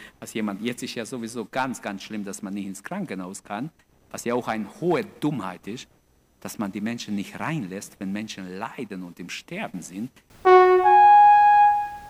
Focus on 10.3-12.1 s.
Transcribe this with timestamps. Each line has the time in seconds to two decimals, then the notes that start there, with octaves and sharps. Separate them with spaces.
10.46 F#4
10.86 G#5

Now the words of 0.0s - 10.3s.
was jemand, jetzt ist ja sowieso ganz, ganz schlimm, dass man nicht ins Krankenhaus kann, was ja auch eine hohe Dummheit ist, dass man die Menschen nicht reinlässt, wenn Menschen leiden und im Sterben sind.